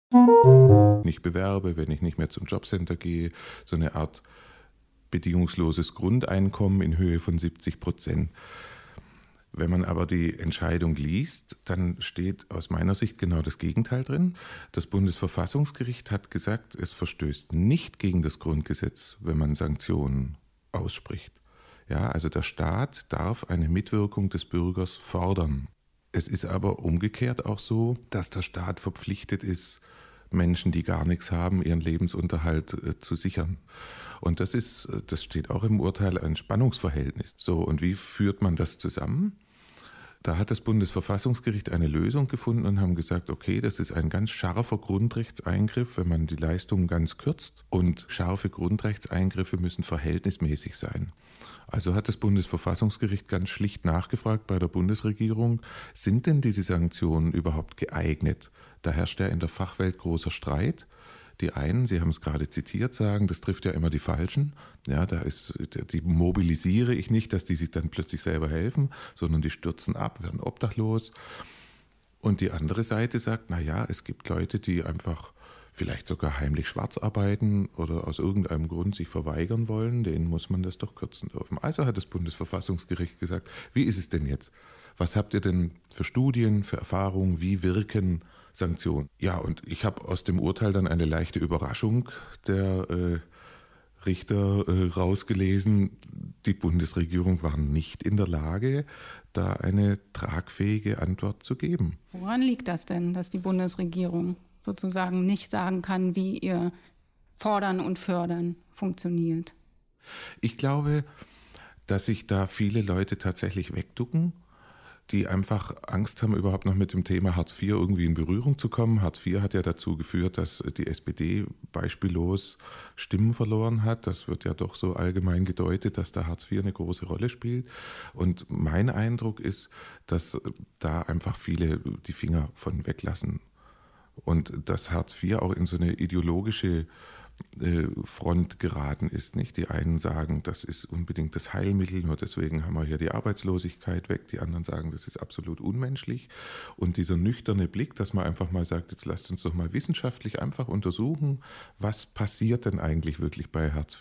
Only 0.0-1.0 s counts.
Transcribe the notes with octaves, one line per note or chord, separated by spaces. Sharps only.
B3
A#4
C3
G#2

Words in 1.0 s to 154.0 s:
nicht bewerbe, wenn ich nicht mehr zum Jobcenter gehe, so eine Art bedingungsloses Grundeinkommen in Höhe von 70 Prozent. Wenn man aber die Entscheidung liest, dann steht aus meiner Sicht genau das Gegenteil drin. Das Bundesverfassungsgericht hat gesagt, es verstößt nicht gegen das Grundgesetz, wenn man Sanktionen ausspricht. Ja, also der Staat darf eine Mitwirkung des Bürgers fordern. Es ist aber umgekehrt auch so, dass der Staat verpflichtet ist, Menschen, die gar nichts haben, ihren Lebensunterhalt äh, zu sichern. Und das ist, äh, das steht auch im Urteil, ein Spannungsverhältnis. So, und wie führt man das zusammen? Da hat das Bundesverfassungsgericht eine Lösung gefunden und haben gesagt, okay, das ist ein ganz scharfer Grundrechtseingriff, wenn man die Leistungen ganz kürzt. Und scharfe Grundrechtseingriffe müssen verhältnismäßig sein. Also hat das Bundesverfassungsgericht ganz schlicht nachgefragt bei der Bundesregierung, sind denn diese Sanktionen überhaupt geeignet? Da herrscht ja in der Fachwelt großer Streit. Die einen, Sie haben es gerade zitiert, sagen, das trifft ja immer die Falschen. Ja, da ist, die mobilisiere ich nicht, dass die sich dann plötzlich selber helfen, sondern die stürzen ab, werden obdachlos. Und die andere Seite sagt, na ja, es gibt Leute, die einfach vielleicht sogar heimlich schwarz arbeiten oder aus irgendeinem Grund sich verweigern wollen, denen muss man das doch kürzen dürfen. Also hat das Bundesverfassungsgericht gesagt, wie ist es denn jetzt? Was habt ihr denn für Studien, für Erfahrungen, wie wirken Sanktionen? Ja, und ich habe aus dem Urteil dann eine leichte Überraschung der äh, Richter äh, rausgelesen. Die Bundesregierung war nicht in der Lage, da eine tragfähige Antwort zu geben. Woran liegt das denn, dass die Bundesregierung sozusagen nicht sagen kann, wie ihr Fordern und Fördern funktioniert. Ich glaube, dass sich da viele Leute tatsächlich wegducken, die einfach Angst haben, überhaupt noch mit dem Thema Hartz IV irgendwie in Berührung zu kommen. Hartz IV hat ja dazu geführt, dass die SPD beispiellos Stimmen verloren hat. Das wird ja doch so allgemein gedeutet, dass da Hartz IV eine große Rolle spielt. Und mein Eindruck ist, dass da einfach viele die Finger von weglassen und dass Hartz IV auch in so eine ideologische Front geraten ist. Nicht? Die einen sagen, das ist unbedingt das Heilmittel, nur deswegen haben wir hier die Arbeitslosigkeit weg. Die anderen sagen, das ist absolut unmenschlich. Und dieser nüchterne Blick, dass man einfach mal sagt, jetzt lasst uns doch mal wissenschaftlich einfach untersuchen, was passiert denn eigentlich wirklich bei Hartz